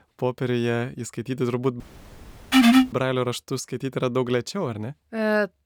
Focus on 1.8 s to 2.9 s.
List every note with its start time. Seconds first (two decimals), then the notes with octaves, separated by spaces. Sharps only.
2.53 C4
2.62 A#3
2.73 C4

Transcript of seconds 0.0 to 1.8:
popierėje įskaityti, turbūt